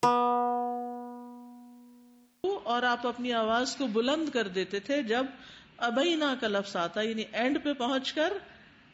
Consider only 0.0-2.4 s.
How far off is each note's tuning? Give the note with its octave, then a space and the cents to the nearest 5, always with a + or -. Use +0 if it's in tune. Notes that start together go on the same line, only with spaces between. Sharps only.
B3 -25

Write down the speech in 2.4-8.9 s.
اور آپ اپنی آواز کو بلند کر دیتے تھے جب ابینا کا لفظ آتا یعنی اینڈ پہ پہنچ کر